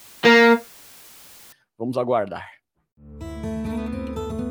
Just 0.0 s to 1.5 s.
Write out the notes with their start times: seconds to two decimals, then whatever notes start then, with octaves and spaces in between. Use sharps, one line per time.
0.25 A#3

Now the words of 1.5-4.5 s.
vamos aguardar.